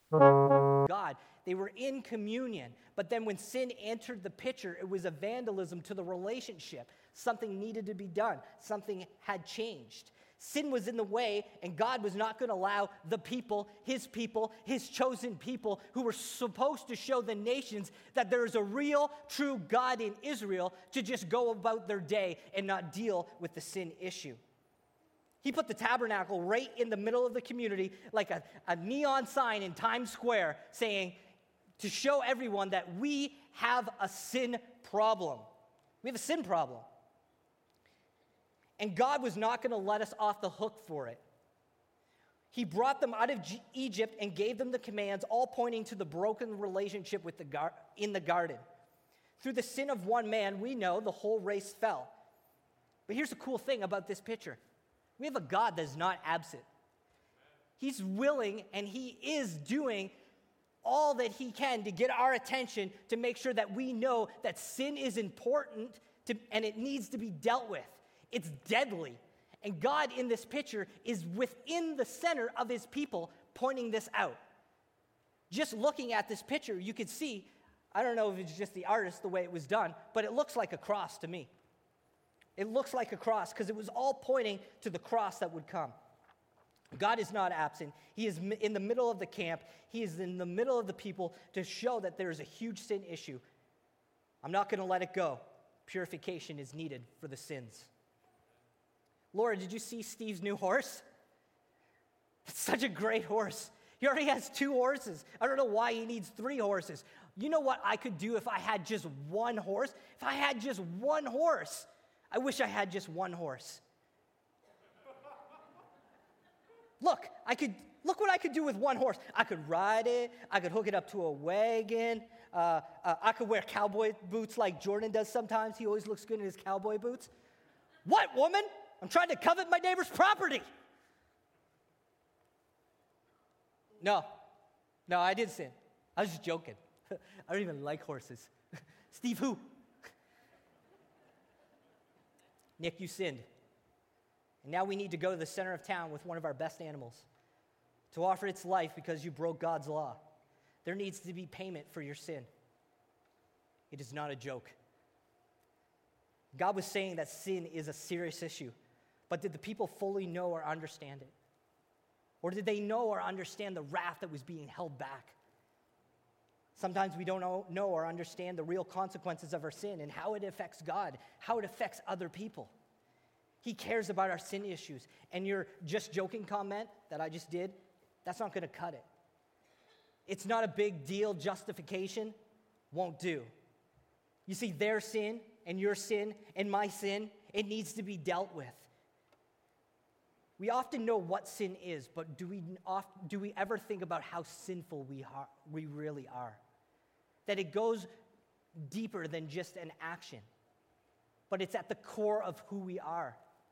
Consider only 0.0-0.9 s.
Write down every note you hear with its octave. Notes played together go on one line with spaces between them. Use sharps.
D#3
C#3 C#4
C#3 C#4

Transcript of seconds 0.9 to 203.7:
God. They were in communion. But then when sin entered the picture, it was a vandalism to the relationship. Something needed to be done, something had changed. Sin was in the way, and God was not going to allow the people, his people, his chosen people, who were supposed to show the nations that there is a real, true God in Israel, to just go about their day and not deal with the sin issue. He put the tabernacle right in the middle of the community, like a, a neon sign in Times Square, saying, to show everyone that we have a sin problem. We have a sin problem. And God was not going to let us off the hook for it. He brought them out of G- Egypt and gave them the commands, all pointing to the broken relationship with the gar- in the garden. Through the sin of one man, we know the whole race fell. But here's the cool thing about this picture we have a God that is not absent. He's willing and He is doing all that He can to get our attention to make sure that we know that sin is important to, and it needs to be dealt with. It's deadly. And God in this picture is within the center of his people pointing this out. Just looking at this picture, you could see, I don't know if it's just the artist, the way it was done, but it looks like a cross to me. It looks like a cross because it was all pointing to the cross that would come. God is not absent. He is in the middle of the camp. He is in the middle of the people to show that there is a huge sin issue. I'm not going to let it go. Purification is needed for the sins. Laura, did you see Steve's new horse? It's such a great horse. He already has two horses. I don't know why he needs three horses. You know what I could do if I had just one horse? If I had just one horse, I wish I had just one horse. Look, I could look what I could do with one horse. I could ride it. I could hook it up to a wagon. Uh, uh, I could wear cowboy boots like Jordan does sometimes. He always looks good in his cowboy boots. What woman? I'm trying to covet my neighbor's property. No, no, I didn't sin. I was just joking. I don't even like horses. Steve, who? Nick, you sinned. And now we need to go to the center of town with one of our best animals to offer its life because you broke God's law. There needs to be payment for your sin. It is not a joke. God was saying that sin is a serious issue. But did the people fully know or understand it? Or did they know or understand the wrath that was being held back? Sometimes we don't know, or understand the real consequences of our sin and how it affects God, how it affects other people. He cares about our sin issues. And your just joking comment that I just did, that's not going to cut it. It's not a big deal justification, won't do. You see, their sin and your sin and my sin, it needs to be dealt with. We often know what sin is, but do we, do we ever think about how sinful we, are, we really are? That it goes deeper than just an action, but it's at the core of who we are.